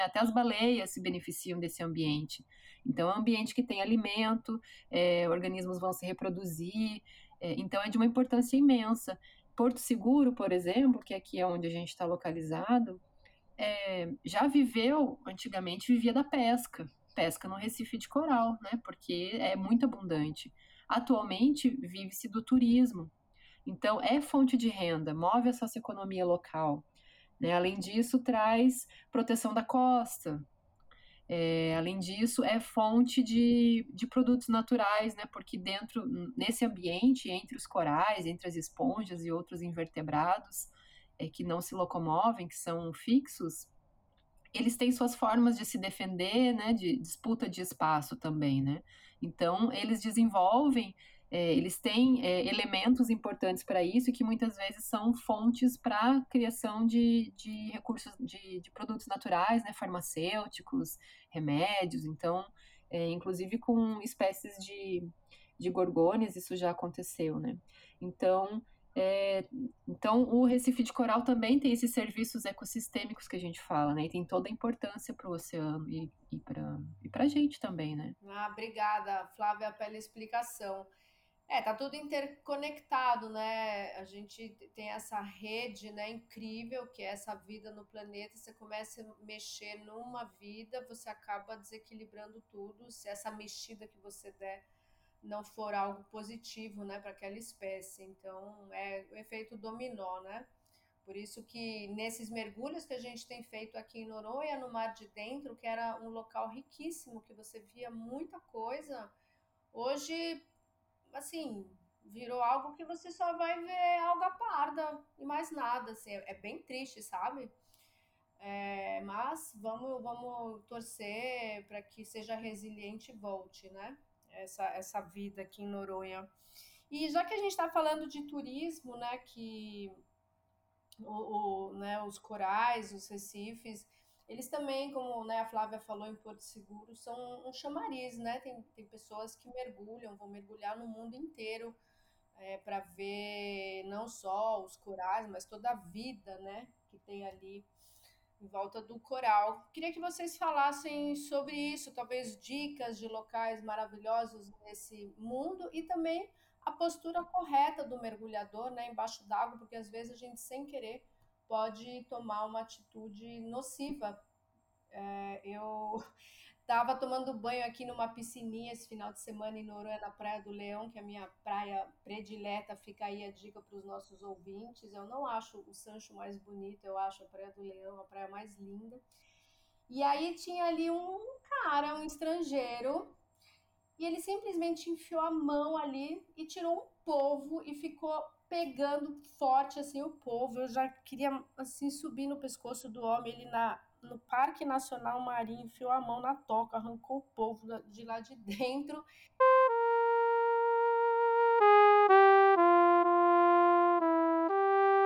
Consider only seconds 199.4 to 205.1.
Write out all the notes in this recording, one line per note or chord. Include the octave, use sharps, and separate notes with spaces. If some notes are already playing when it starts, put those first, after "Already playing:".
Already playing: C5
A#4
G#4
G4
F4
F4
E4
G4